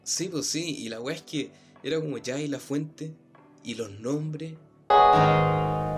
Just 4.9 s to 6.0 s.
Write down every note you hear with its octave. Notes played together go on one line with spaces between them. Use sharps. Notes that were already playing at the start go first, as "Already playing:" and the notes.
Already playing: A#3 D#4 F#4 G#4 B4 C#5
G#2 D#3 G#3 D#4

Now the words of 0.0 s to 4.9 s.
Sí, pues sí, y la weá es que era como ya y la fuente y los nombres.